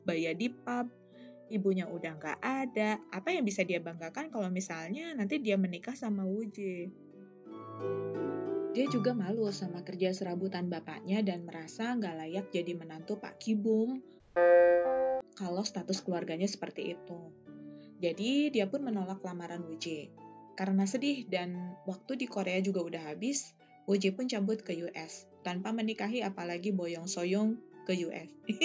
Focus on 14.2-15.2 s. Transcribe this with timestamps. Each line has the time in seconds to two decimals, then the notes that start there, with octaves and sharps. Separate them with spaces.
14.36 F3
14.85 C4